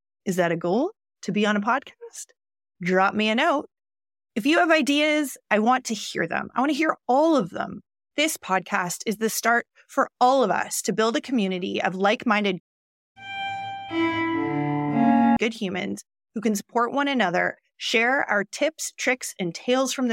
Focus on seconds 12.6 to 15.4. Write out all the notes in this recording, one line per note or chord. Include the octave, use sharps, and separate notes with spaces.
G5
E4
D3
A#3 C#4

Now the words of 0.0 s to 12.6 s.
Is that a goal to be on a podcast? Drop me a note. If you have ideas, I want to hear them. I want to hear all of them. This podcast is the start for all of us to build a community of like-minded